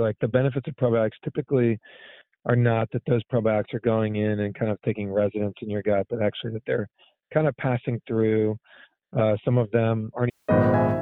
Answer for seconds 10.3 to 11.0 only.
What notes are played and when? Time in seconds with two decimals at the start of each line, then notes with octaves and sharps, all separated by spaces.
10.49 A#1 G#2 D#3 G#3 B3 D#5
10.73 E5 G#5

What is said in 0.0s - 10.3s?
like the benefits of probiotics typically are not that those probiotics are going in and kind of taking residence in your gut, but actually that they're kind of passing through. Uh, some of them aren't